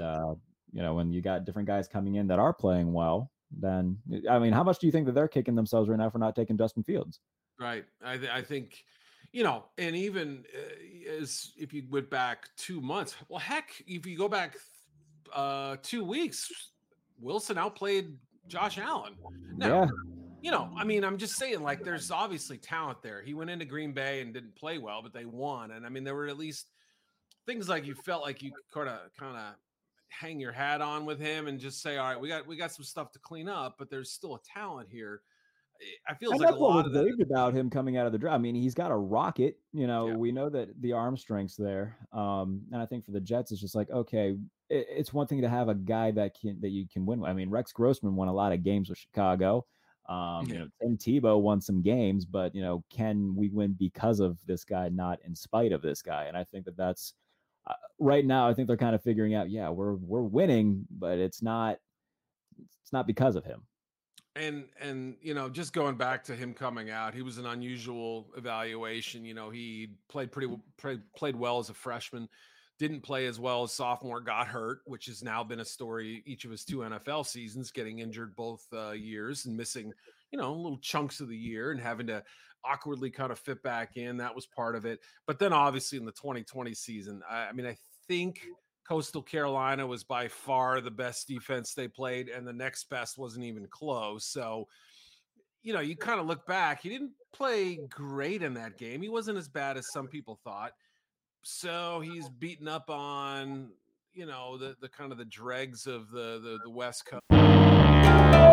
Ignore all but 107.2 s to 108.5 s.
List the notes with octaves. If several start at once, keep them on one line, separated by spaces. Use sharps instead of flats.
G2 D#3
D2
F4 G4 G#4
D4
E2 D5 E5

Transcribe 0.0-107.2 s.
uh, you know, when you got different guys coming in that are playing well, then, I mean, how much do you think that they're kicking themselves right now for not taking Justin Fields? Right. I, th- I think, you know, and even uh, as if you went back two months, well, heck, if you go back uh, two weeks, Wilson outplayed Josh Allen. Now, yeah. you know, I mean, I'm just saying, like, there's obviously talent there. He went into Green Bay and didn't play well, but they won. And I mean, there were at least things like you felt like you kind of kind of hang your hat on with him and just say, all right, we got we got some stuff to clean up, but there's still a talent here. I feel like a lot of that. about him coming out of the draft. I mean, he's got a rocket. You know, yeah. we know that the arm strength's there, um, and I think for the Jets, it's just like okay, it, it's one thing to have a guy that can that you can win. I mean, Rex Grossman won a lot of games with Chicago. Um, yeah. You know, Tim Tebow won some games, but you know, can we win because of this guy, not in spite of this guy? And I think that that's uh, right now. I think they're kind of figuring out. Yeah, we're we're winning, but it's not it's not because of him and and you know just going back to him coming out he was an unusual evaluation you know he played pretty played, played well as a freshman didn't play as well as sophomore got hurt which has now been a story each of his two nfl seasons getting injured both uh, years and missing you know little chunks of the year and having to awkwardly kind of fit back in that was part of it but then obviously in the 2020 season i, I mean i think Coastal Carolina was by far the best defense they played, and the next best wasn't even close. So, you know, you kind of look back, he didn't play great in that game. He wasn't as bad as some people thought. So he's beaten up on, you know, the the kind of the dregs of the the, the West mm, mm,